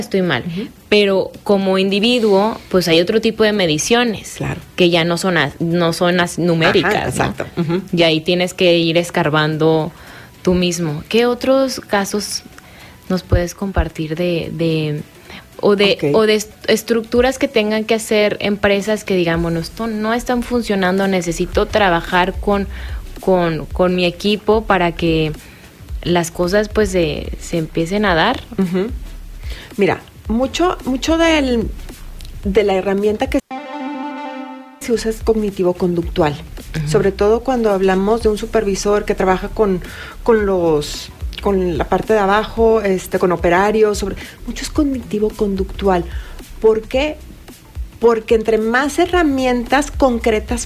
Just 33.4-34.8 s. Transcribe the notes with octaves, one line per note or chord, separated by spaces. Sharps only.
C4
D4
C4
D4
C4
D4
C4
D4
C4
D4
C4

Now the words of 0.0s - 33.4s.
estoy mal. Pero como individuo, pues hay otro tipo de mediciones claro. que ya no son, no son numéricas. exacto. Y ahí tienes que ir escarbando tú mismo. ¿Qué otros casos nos puedes compartir de, de o de, o de estructuras que tengan que hacer empresas que digan, bueno, esto no están funcionando, necesito trabajar con, con, con mi equipo para que las cosas pues se, se empiecen a dar. Mira, mucho, mucho del, de la herramienta que